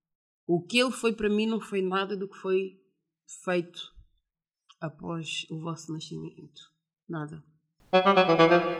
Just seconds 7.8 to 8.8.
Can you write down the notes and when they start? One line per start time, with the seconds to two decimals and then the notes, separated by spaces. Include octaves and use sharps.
7.93 F#3
8.06 G3
8.16 F#3
8.28 E3
8.39 E3
8.50 F3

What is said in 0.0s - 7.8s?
o que ele foi para mim não foi nada do que foi feito após o vosso nascimento. Nada.